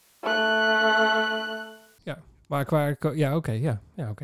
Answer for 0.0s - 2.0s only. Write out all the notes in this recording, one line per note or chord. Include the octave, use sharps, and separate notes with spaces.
A3 F#6